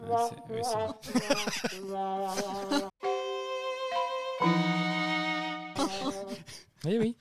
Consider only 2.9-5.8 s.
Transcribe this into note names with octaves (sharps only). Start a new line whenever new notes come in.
G4 C5 F#5
F5 B5
E3 F3 D#4 E4 F#5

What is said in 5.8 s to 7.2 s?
Oui, oui.